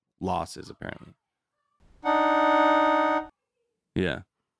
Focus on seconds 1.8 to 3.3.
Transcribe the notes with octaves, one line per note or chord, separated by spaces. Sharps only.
D4 D#4 F#5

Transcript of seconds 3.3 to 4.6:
Yeah.